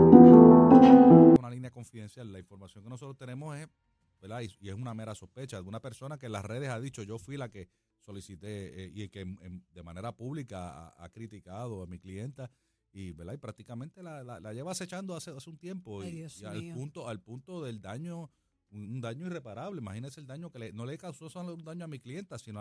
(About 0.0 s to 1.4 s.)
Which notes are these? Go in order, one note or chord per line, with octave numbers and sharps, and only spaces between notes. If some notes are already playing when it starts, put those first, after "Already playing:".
Already playing: E2 G4
F3 B3
A3
A3
B3 C4
B3
E3